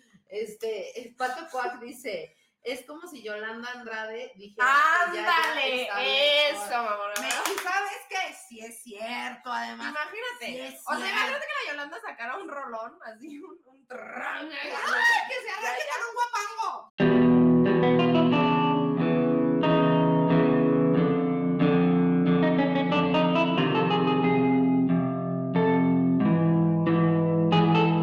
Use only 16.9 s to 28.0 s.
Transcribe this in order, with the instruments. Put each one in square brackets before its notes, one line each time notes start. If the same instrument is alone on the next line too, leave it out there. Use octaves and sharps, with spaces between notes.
[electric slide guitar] E2 B2 G3
E2 B2 G3
B3
F4
E4
E2 C#3 D4
E2 C#3 E3
E2 C#3 E3 D#4
E2 C#3 E3
F2 D3
F2 D3
F2 D3
D#4
C#4
C#4
D3 D4
F2
D#4
E4
F2 C3 D#3 F4
A4
G#4
G#4
F2 C3 G#4
F2 C3
F2 C3 A4
G#2
E3
G#2 E3
G#2 E3 G#4
A4